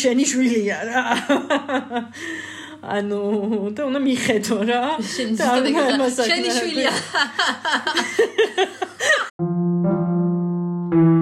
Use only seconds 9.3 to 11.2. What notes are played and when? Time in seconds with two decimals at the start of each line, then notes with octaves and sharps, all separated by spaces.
9.39 F3
9.84 G3
9.90 F3
10.92 E3